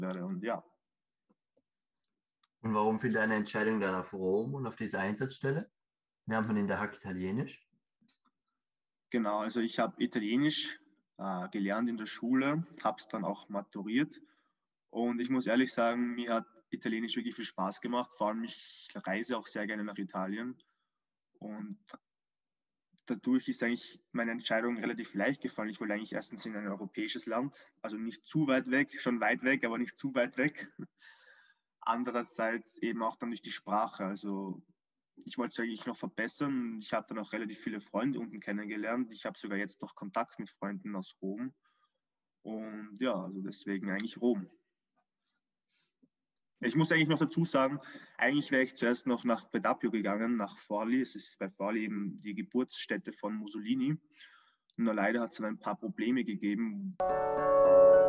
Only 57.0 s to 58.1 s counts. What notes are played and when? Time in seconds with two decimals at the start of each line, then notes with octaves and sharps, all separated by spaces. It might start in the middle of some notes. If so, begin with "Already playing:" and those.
Already playing: F#3 D4 F#4
57.09 D3 A4
57.37 D3 C#5
57.65 F#2 E5
57.93 F#5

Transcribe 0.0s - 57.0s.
werde. Und ja. Und warum fiel deine Entscheidung dann auf Rom und auf diese Einsatzstelle? Lernt man in der Hack Italienisch? Genau, also ich habe Italienisch äh, gelernt in der Schule, habe es dann auch maturiert. Und ich muss ehrlich sagen, mir hat Italienisch wirklich viel Spaß gemacht. Vor allem, ich reise auch sehr gerne nach Italien. Und dadurch ist eigentlich meine Entscheidung relativ leicht gefallen. Ich wollte eigentlich erstens in ein europäisches Land, also nicht zu weit weg, schon weit weg, aber nicht zu weit weg. Andererseits eben auch dann durch die Sprache. Also ich wollte es eigentlich noch verbessern. Ich habe dann auch relativ viele Freunde unten kennengelernt. Ich habe sogar jetzt noch Kontakt mit Freunden aus Rom. Und ja, also deswegen eigentlich Rom. Ich muss eigentlich noch dazu sagen, eigentlich wäre ich zuerst noch nach Predapio gegangen, nach Forli. Es ist bei Forli eben die Geburtsstätte von Mussolini. Nur leider hat es dann ein paar Probleme gegeben,